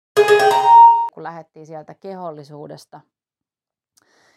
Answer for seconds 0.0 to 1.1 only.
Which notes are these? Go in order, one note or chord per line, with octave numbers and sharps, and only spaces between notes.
G#4
G#4
G5
A#5